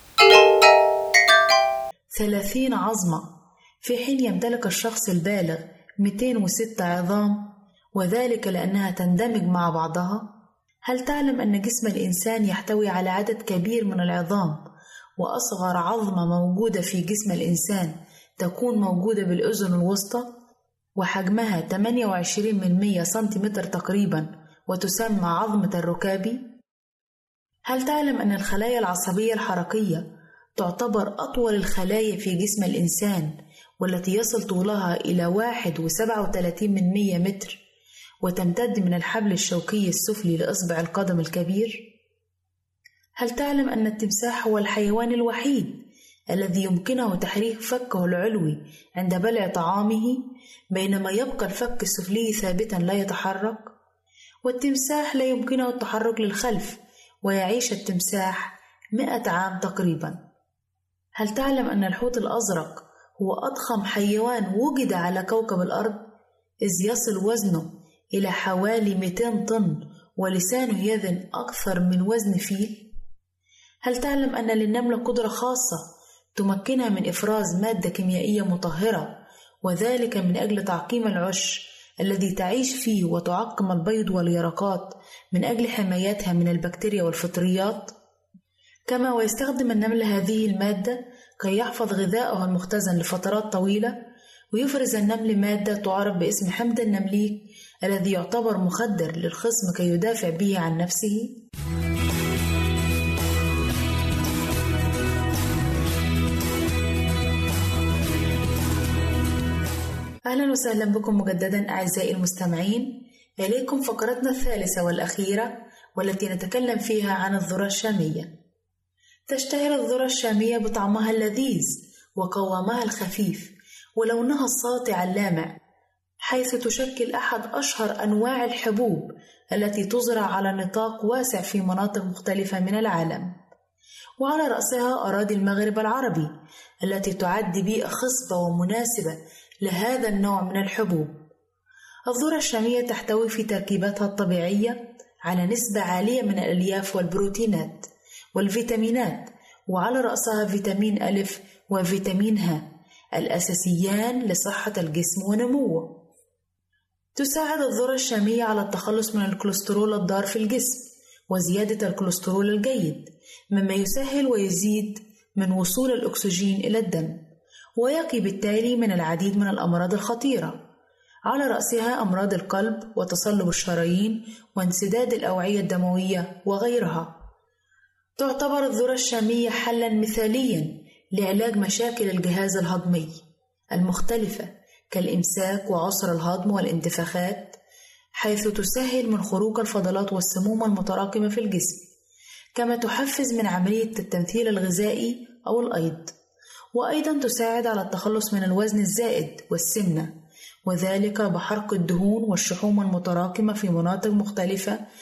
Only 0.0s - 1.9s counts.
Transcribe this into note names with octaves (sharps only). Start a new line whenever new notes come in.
G4 A4 F5 G#5 E6
A#4 D#5 G#5 A5 C6
D#5 E5 F#5 G#5 A#5 E6
F5 A#6 B6 C#7
E5 D6 G6 A6
E5 G5 C6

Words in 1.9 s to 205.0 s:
ثلاثين عظمة في حين يمتلك الشخص البالغ 206 عظام وذلك لأنها تندمج مع بعضها؟ هل تعلم أن جسم الإنسان يحتوي على عدد كبير من العظام وأصغر عظمة موجودة في جسم الإنسان تكون موجودة بالأذن الوسطى وحجمها 28 من 100 سنتيمتر تقريبا وتسمى عظمة الركابي؟ هل تعلم أن الخلايا العصبية الحركية تعتبر أطول الخلايا في جسم الإنسان والتي يصل طولها إلى واحد وسبعة وثلاثين من مية متر وتمتد من الحبل الشوكي السفلي لإصبع القدم الكبير؟ هل تعلم أن التمساح هو الحيوان الوحيد الذي يمكنه تحريك فكه العلوي عند بلع طعامه بينما يبقى الفك السفلي ثابتا لا يتحرك والتمساح لا يمكنه التحرك للخلف ويعيش التمساح مئة عام تقريبا هل تعلم أن الحوت الأزرق هو أضخم حيوان وجد على كوكب الأرض إذ يصل وزنه إلى حوالي 200 طن ولسانه يزن أكثر من وزن فيل؟ هل تعلم أن للنملة قدرة خاصة تمكنها من إفراز مادة كيميائية مطهرة وذلك من أجل تعقيم العش الذي تعيش فيه وتعقم البيض واليرقات من أجل حمايتها من البكتيريا والفطريات؟ كما ويستخدم النمل هذه المادة كي يحفظ غذاءه المختزن لفترات طويلة ويفرز النمل مادة تعرف باسم حمض النمليك الذي يعتبر مخدر للخصم كي يدافع به عن نفسه؟ أهلا وسهلا بكم مجددا أعزائي المستمعين. إليكم فقرتنا الثالثة والأخيرة والتي نتكلم فيها عن الذرة الشامية. تشتهر الذرة الشامية بطعمها اللذيذ وقوامها الخفيف ولونها الساطع اللامع حيث تشكل أحد أشهر أنواع الحبوب التي تزرع على نطاق واسع في مناطق مختلفة من العالم. وعلى رأسها أراضي المغرب العربي التي تعد بيئة خصبة ومناسبة لهذا النوع من الحبوب. الذرة الشامية تحتوي في تركيباتها الطبيعية على نسبة عالية من الألياف والبروتينات والفيتامينات وعلى رأسها فيتامين ألف وفيتامين ه الأساسيان لصحة الجسم ونموه. تساعد الذرة الشامية على التخلص من الكوليسترول الضار في الجسم وزيادة الكوليسترول الجيد مما يسهل ويزيد من وصول الأكسجين إلى الدم ويقي بالتالي من العديد من الأمراض الخطيرة. على رأسها أمراض القلب وتصلب الشرايين وانسداد الأوعية الدموية وغيرها. تعتبر الذرة الشامية حلا مثاليا لعلاج مشاكل الجهاز الهضمي المختلفة. كالإمساك وعسر الهضم والانتفاخات حيث تسهل من خروج الفضلات والسموم المتراكمة في الجسم كما تحفز من عملية التمثيل الغذائي أو الأيض وأيضا تساعد على التخلص من الوزن الزائد والسمنة وذلك بحرق الدهون والشحوم المتراكمة في مناطق مختلفة